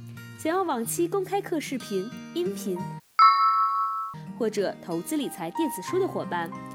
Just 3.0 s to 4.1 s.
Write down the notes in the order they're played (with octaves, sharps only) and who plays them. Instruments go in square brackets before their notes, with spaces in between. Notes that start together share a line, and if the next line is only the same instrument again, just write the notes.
[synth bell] C#6 E6